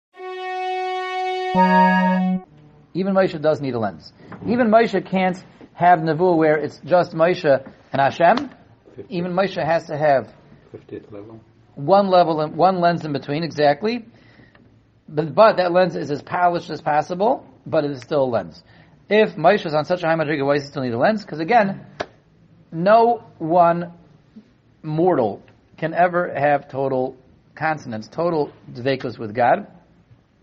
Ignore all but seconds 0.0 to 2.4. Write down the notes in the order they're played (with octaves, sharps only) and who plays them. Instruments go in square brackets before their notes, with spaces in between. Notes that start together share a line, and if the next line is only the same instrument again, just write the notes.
[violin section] F#4
[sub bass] F#3 [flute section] C#5 D#5 A#5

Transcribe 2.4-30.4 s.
Even Moshe does need a lens. Even Moshe can't have Nevuah where it's just Moshe and Hashem. Even Moshe has to have 50th level. one level and one lens in between, exactly. But, but that lens is as polished as possible, but it is still a lens. If Moshe is on such a high madriga, why does he still need a lens? Because again, no one mortal can ever have total consonance, total dvekus with God,